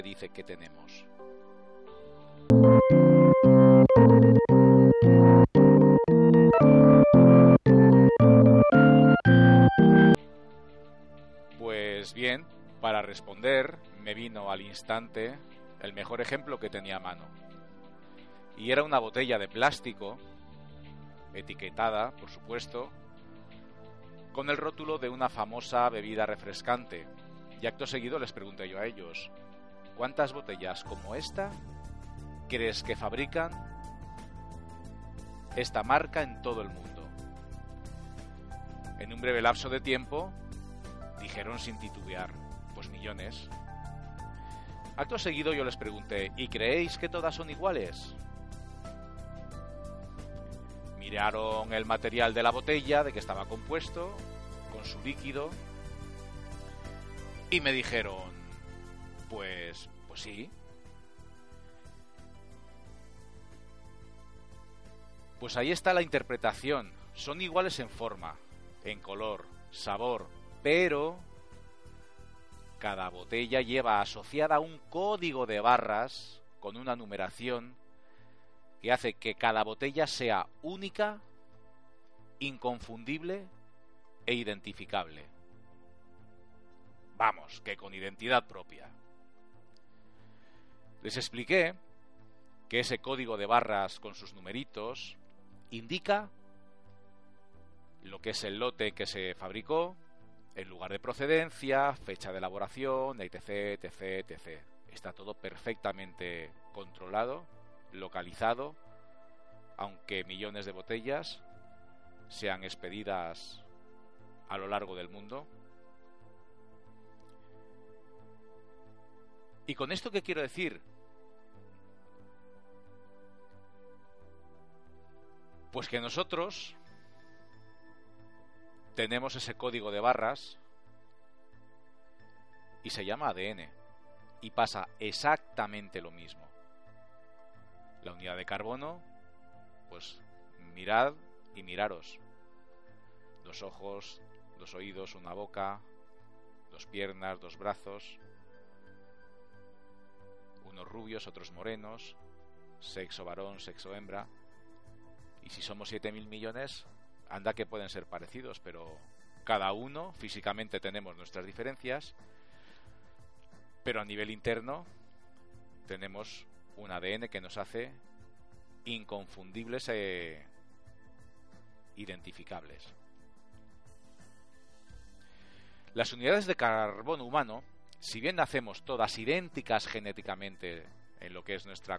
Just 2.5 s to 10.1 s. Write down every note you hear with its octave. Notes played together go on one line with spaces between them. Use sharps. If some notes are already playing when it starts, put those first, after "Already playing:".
Already playing: A#2 A3 C4
C5
D3 F3 C4
C3 G3 C4
C5
A#2 A3 C4 A#4
A#4
A#4
A#4
C3 G3 C4 A#4
A#2 F3 C4
D3 G3 C4 A#4
A#4
E3 A#3 A#4
A#4
E5
D3 A3 C4 D5
C3 F3 A3 C4
C3 G3 C4 A4
A#4
A#2 A3 C4 D5
D5
D3 A3 C4 F5
A#2 F3 C4 G5
E3 G3 A#3